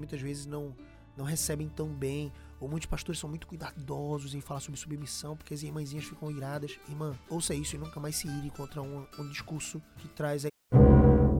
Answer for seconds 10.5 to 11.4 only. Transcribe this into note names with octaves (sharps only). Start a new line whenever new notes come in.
F1 C#2